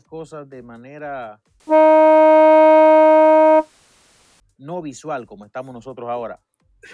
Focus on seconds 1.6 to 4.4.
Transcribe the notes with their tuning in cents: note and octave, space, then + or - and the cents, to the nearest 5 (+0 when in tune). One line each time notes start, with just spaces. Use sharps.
D#4 +10